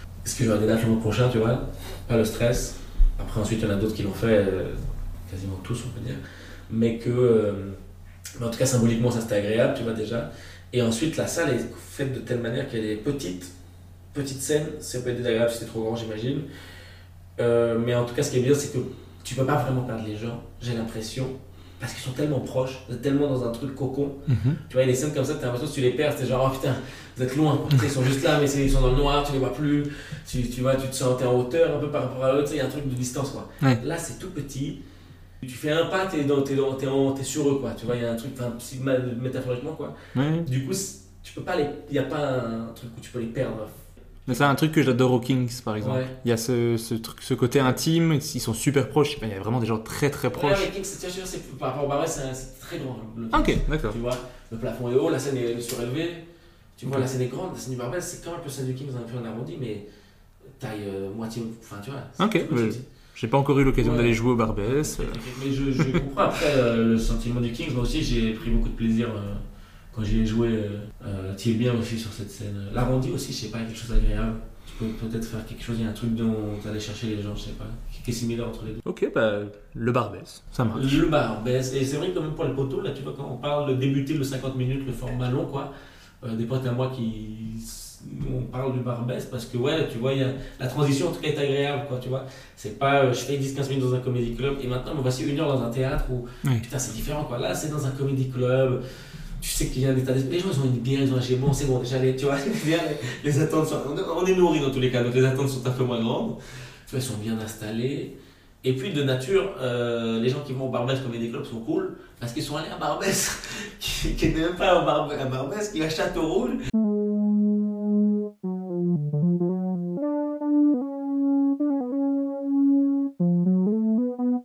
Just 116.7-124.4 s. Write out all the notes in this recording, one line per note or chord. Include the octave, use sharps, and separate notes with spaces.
A3
G#3
F#3
F3
D3
D3
F3
F3
F#3
F3
C#4
D4
D4
B3
C#4
D4
C#4
B3
C#4
F3
F#3
G#3
A3
B3
B3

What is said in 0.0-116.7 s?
est-ce que j'aurai des dates le mois prochain tu vois. Pas le stress. Après ensuite il y en a d'autres qui l'ont fait euh, quasiment tous on peut dire. Mais que euh, mais en tout cas symboliquement ça c'était agréable tu vois déjà. Et ensuite la salle est faite de telle manière qu'elle est petite. Petite scène ça peut être désagréable si c'est trop grand j'imagine Euh, mais en tout cas ce qui est bien c'est que tu peux pas vraiment perdre les gens j'ai l'impression parce qu'ils sont tellement proches vous êtes tellement dans un truc cocon tu vois, il y a des scènes comme ça, t'as l'impression que tu les perds, c'est genre, oh putain, vous êtes loin. Tu ils sont juste là, mais ils sont dans le noir, tu les vois plus, tu, tu vois, tu te sens, t'es en hauteur un peu par rapport à eux, tu il y a un truc de distance, quoi. Ouais. Là, c'est tout petit, tu fais un pas, t'es, dans, t'es, dans- en- t'es sur eux, quoi, tu vois, il y a un truc, enfin, si- mal- métaphoriquement, quoi. Ouais. Du coup, tu peux pas les, il y a pas un truc où tu peux les perdre. Mais c'est un truc que j'adore aux Kings, par exemple. Ouais. Il y a ce, ce, truc, ce côté intime, ils sont super proches. Il y a vraiment des gens très très Ouais, proches. mais King, c'est, tu vois, c'est, par rapport au Barret, c'est, un- c'est très grand. le ok, d'accord. Tu vois, le plafond est haut, la scène est surélevée. Tu vois, la scène est grande, la scène du Barbès, c'est quand même un peu celle du Kings, un peu en arrondi, mais taille euh, moitié. Enfin, tu vois. c'est Ok, ouais. J'ai pas encore eu l'occasion Ouais. d'aller jouer au Barbès. euh. Mais je, je comprends après euh, le sentiment du Kings. Moi aussi, j'ai pris beaucoup de plaisir euh, quand j'y ai joué. Euh, euh, tu es bien aussi sur cette scène. L'arrondi aussi, je sais pas, quelque chose d'agréable. Tu peux peut-être faire quelque chose, il y a un truc dont tu allais chercher les gens, je sais pas, qui est similaire entre les deux. Ok, bah, le Barbès, ça marche. Le bar baisse. Et c'est vrai que même pour les poteaux, là, tu vois, quand on parle de débuter le 50 minutes, le format long, quoi, euh, des potes à moi qui. On parle du bar baisse parce que, ouais, tu vois, y a, la transition en tout cas est agréable, quoi, tu vois. C'est pas euh, je fais 10-15 minutes dans un comédie club et maintenant me voici une heure dans un théâtre où, Oui. putain, c'est différent, quoi. Là, c'est dans un comédie club. Tu sais qu'il y a un état d'esprit. Les gens, ils ont une bière, ils ont un chez bon, c'est bon, déjà, les, tu vois, les, attentes sont. On est, nourris dans tous les cas, donc les attentes sont un peu moins grandes. Tu vois, ils sont bien installés. Et puis de nature, euh, les gens qui vont au Barbès Comedy Club sont cool parce qu'ils sont allés à Barbès, qui, qui n'est même pas un Barbès, qui est à Châteauroux,